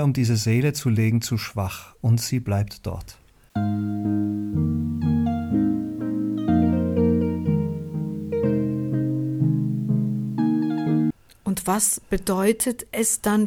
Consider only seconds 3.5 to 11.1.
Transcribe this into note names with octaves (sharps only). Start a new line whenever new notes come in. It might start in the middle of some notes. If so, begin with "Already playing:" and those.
G#2 G#3 D#4 F5
G#2 G#3 D#4
F2 D#3 A#3
F2 D#3 A#3 G#5
F5
A#2 G#3 C4 D#4
A#2 G#3 C4 D#4
D#5
F2 F3 A#3 D#4 F5
A#4
C5
F2 F3 A#3 D#4 A#4
A#4
F2 D#3 G#3 A#4
F2 D#3 G#3
A#4
C3 G#3 D#4 C5
C3 G#3 D#4
C3 D#3 G#3
C3 D#3 G#3
D#3 A#3 D#4 G#5
G#5
F5
G#5
D#3 A#3 D#4 G#4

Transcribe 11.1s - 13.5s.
Und was bedeutet es dann